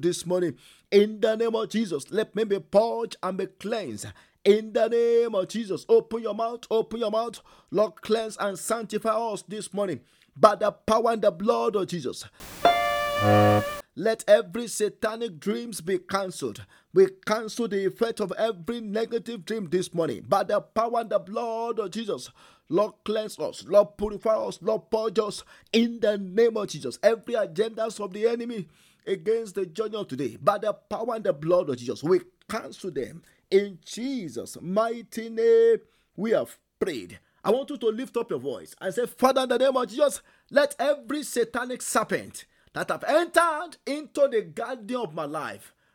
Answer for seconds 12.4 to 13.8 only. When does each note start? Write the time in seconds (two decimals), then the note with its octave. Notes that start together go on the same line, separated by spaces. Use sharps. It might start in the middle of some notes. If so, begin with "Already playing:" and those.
12.65 D5 F5
13.19 G#2